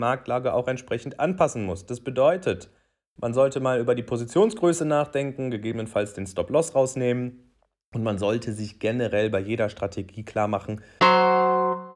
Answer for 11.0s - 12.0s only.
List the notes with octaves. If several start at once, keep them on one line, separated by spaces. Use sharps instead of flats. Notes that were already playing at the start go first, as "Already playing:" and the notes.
F#3 C5